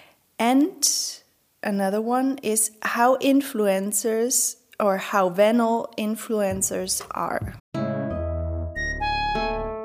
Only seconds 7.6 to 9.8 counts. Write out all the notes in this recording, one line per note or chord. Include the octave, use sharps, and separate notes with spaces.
A2 C#3 G#3 E4
E2 D#5
D1 A#6
G#5
D#2 A3